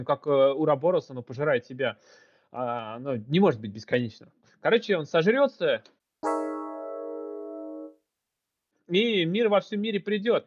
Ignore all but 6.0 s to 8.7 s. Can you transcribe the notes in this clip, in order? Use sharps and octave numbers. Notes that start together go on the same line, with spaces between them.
D#4 G#4 A#4 C#5 E5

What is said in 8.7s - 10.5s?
и мир во всем мире придет.